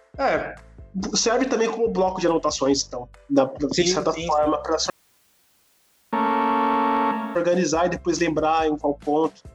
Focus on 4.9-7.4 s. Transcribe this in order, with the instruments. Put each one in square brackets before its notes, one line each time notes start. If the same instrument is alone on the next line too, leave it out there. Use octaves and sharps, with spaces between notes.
[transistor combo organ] A3 A#3 C#4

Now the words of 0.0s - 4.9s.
É, serve também como bloco de anotações, então, da, sim, de certa sim, forma, para se